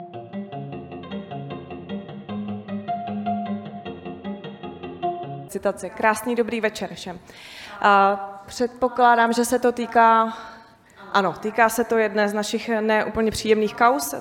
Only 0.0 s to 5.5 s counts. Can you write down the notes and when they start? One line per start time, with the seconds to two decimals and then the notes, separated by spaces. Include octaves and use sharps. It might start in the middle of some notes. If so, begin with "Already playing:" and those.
Already playing: F3
0.14 A#2
0.33 G3
0.52 C#3
0.73 F2
0.92 F2
1.03 C5
1.11 G3 A#4
1.31 C#3
1.50 F2 C5
1.71 F2
1.89 G3 A#4
2.09 D#3
2.29 G#2 C5
2.48 G#2
2.68 G3 D#5
2.88 D#3 F5
3.07 G#2 G5
3.26 G#2 F5
3.46 G3 C5
3.66 D#3
3.86 F2 A#4
4.06 F2
4.25 G3 G#4
4.44 D#3 A#4
4.63 F2 G#4
4.83 F2 G4
5.03 F3 F4
5.23 C#3